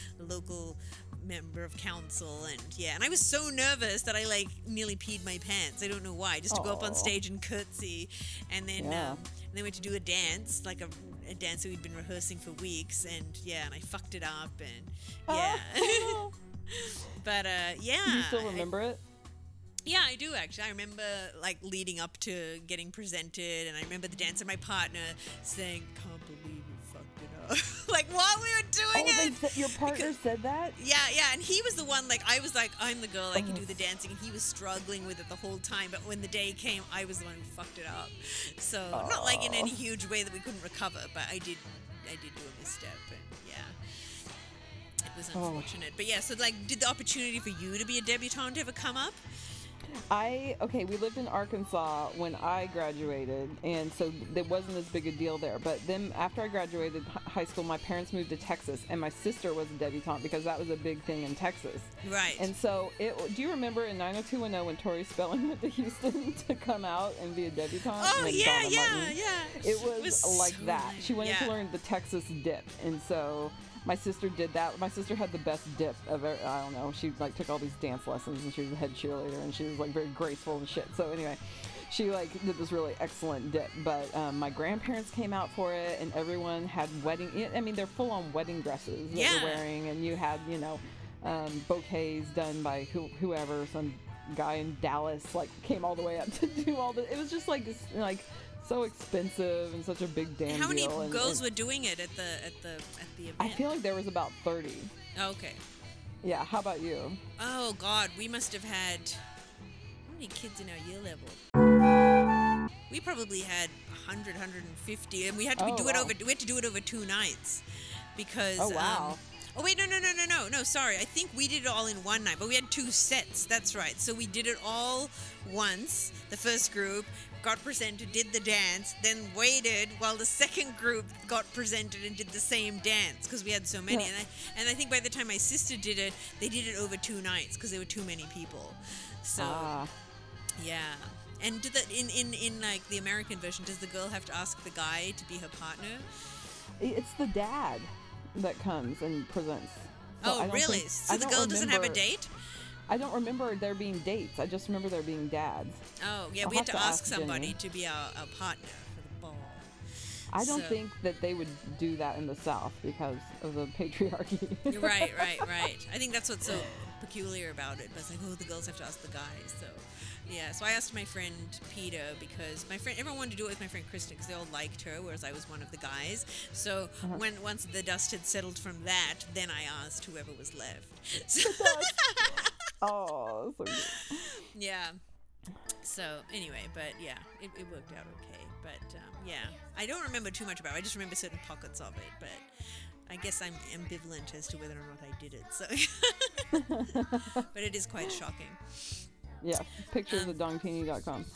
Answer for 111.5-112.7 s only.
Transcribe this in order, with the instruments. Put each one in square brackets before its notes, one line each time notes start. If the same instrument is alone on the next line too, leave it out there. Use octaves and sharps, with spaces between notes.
[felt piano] D2 [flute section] B4
[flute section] B4 G5 G#5
A5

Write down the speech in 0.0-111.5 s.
a local member of council and yeah and i was so nervous that i like nearly peed my pants i don't know why just to go up on stage and curtsy and then Yeah. um, and then we had to do a dance like a, a dance that we'd been rehearsing for weeks and yeah and i fucked it up and yeah but uh yeah Do you still I- remember it? yeah, I do actually. I remember like leading up to getting presented, and I remember the dancer, my partner, saying, "Can't believe like while we were doing Oh, it. said, your partner Because- said that? Yeah, yeah, and he was the one. Like I was like, I'm the girl. I can do oh. the dancing, and he was struggling with it the whole time. But when the day came, I was the one who fucked it up. So not like in any huge way that we couldn't recover, but I did, I did do a misstep, and yeah, it was Oh. unfortunate. But yeah, so like, did the opportunity for you to be a debutante ever come up? I okay, we lived in Arkansas when I graduated, and so it wasn't as big a deal there. But then after I graduated high school, my parents moved to Texas, and my sister was a debutante because that was a big thing in Texas. Right. And so, it, do you remember in 90210 when Tori Spelling went to Houston to come out and be a debutante? oh yeah, yeah, yeah. It was, like so that. She wanted Yeah. to learn the Texas dip, and so my sister did that. My sister had the best dip ever. I don't know. She like took all these dance lessons, and she was a head cheerleader, and she was like very graceful and shit. So anyway, she like did this really excellent dip. But um, my grandparents came out for it, and everyone had wedding. I mean, they're full on wedding dresses that Yeah. you're wearing, and you had you know um, bouquets done by who, whoever some guy in Dallas like came all the way up to do all the. It was just like this like so expensive and such a big damn How many and- girls and were doing it at the at the at the event? I feel like there was about thirty. okay. Yeah. How about you? Oh God, we must have had how many kids in our year level?